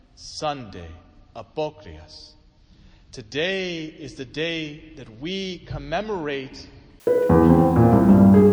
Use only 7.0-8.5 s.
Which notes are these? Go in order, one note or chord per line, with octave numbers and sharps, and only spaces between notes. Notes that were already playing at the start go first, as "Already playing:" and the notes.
B4
E2
C4
A#2
C2
G2
G#4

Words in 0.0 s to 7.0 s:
Sunday, Apokrias. Today is the day that we commemorate